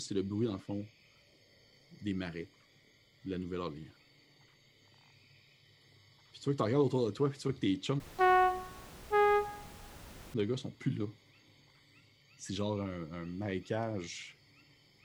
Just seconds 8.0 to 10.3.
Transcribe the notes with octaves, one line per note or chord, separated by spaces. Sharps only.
F#4
G#4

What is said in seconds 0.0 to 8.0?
C'est le bruit, dans le fond, des marais de la Nouvelle-Orléans. Puis tu vois que tu regardes autour de toi, puis tu vois que tes chums